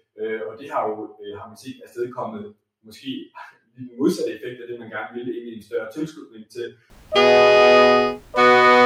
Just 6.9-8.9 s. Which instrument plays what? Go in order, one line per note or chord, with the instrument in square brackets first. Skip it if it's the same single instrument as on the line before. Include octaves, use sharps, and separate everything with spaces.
[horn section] B2 B3 G#4 D#5
B2 B3 F#4 B4 D#5